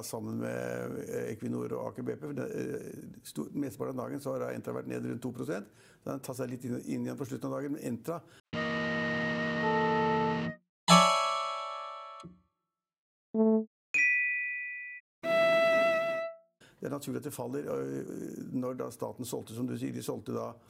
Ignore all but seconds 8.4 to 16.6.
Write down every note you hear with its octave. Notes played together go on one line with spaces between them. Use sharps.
E3 A#3 D#5
A4
C#5 D5 E5 G#5 A5 B5
A3
B6 D7 D#7
E5